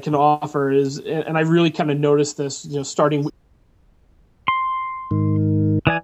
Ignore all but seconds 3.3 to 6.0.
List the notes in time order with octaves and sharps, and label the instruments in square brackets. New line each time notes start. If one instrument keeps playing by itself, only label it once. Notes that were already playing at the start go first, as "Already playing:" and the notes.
[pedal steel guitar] C6
[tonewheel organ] G#2 D#3
[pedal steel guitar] E3 D5 G#5 [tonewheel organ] D#6